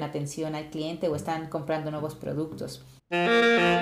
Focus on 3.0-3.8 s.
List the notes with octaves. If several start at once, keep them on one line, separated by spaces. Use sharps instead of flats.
F3
A#3
A#3
F3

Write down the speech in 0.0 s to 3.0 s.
en atención al cliente o están comprando nuevos productos.